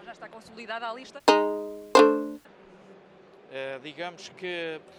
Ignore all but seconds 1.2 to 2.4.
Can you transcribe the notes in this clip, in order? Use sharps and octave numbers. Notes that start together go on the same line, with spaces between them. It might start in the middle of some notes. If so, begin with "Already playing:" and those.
G#3 D#4
A3 D4 C5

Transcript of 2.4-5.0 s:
Uh, digamos que